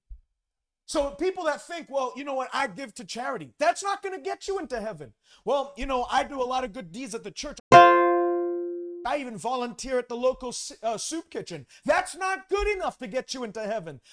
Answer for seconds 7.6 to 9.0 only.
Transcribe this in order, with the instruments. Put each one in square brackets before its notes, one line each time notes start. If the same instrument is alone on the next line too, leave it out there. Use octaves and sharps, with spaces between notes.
[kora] F4 C5